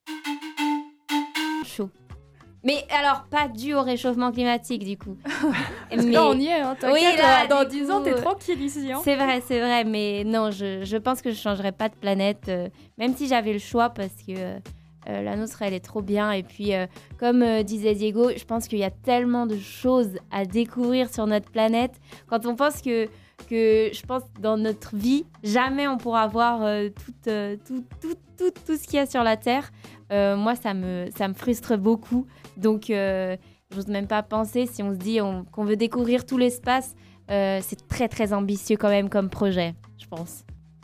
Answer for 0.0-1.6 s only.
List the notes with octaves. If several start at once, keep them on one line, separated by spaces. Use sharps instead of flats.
D#4
D4
D#4
D4
D4
D#4